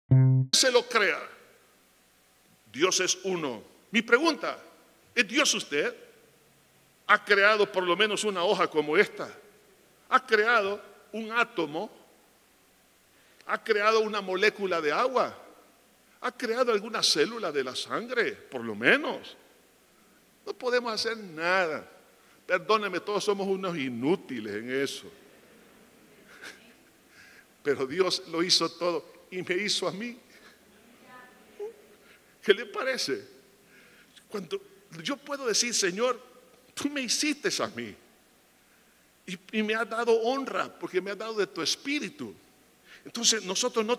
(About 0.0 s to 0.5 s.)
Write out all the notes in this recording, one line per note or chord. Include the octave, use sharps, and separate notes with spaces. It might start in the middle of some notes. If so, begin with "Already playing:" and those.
C3